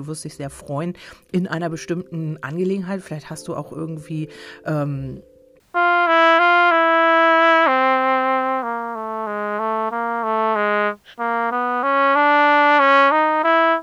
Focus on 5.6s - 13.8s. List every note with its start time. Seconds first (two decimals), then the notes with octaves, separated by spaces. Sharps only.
5.75 F4
6.07 E4
6.39 F4
6.71 E4
7.67 C4
8.63 A#3
8.95 A3
9.27 G#3
9.59 A3
9.91 A#3
10.23 A3
10.55 G#3
11.19 A#3
11.51 B3
11.83 C#4
12.15 D4
12.80 C#4
13.12 D#4
13.44 E4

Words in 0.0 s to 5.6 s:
Du wirst dich sehr freuen in einer bestimmten Angelegenheit. Vielleicht hast du auch irgendwie ähm,